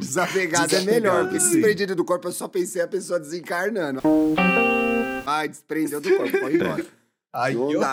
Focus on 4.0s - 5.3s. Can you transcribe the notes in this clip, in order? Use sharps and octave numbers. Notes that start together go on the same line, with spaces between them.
D#3
F#3 C4 G4
A#3